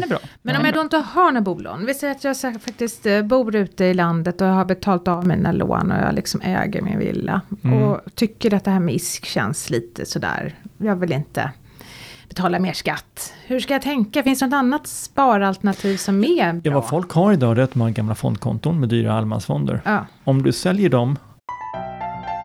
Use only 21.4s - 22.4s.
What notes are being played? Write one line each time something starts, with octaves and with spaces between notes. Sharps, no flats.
B5
A5
B1 E5 G5
F5 A5
B1
G5
F5 A5